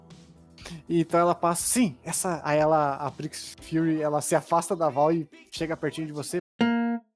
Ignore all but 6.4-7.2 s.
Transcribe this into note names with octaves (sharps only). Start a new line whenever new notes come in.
A#3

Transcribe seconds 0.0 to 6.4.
então ela passa, sim, essa. Aí ela, a Prix Fury, ela se afasta da Val e chega pertinho de você.